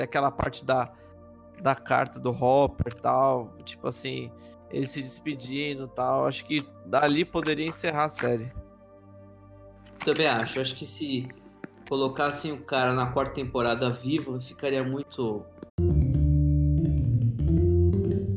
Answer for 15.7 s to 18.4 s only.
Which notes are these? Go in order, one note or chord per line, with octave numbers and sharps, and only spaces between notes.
F2 F3
D2 D3
C3
D2 D3
E3
D2 D3
C3
A#2
C3
A#2
D2 D3
E2 E3
F2 F3
G2 G3
F3
G2 G3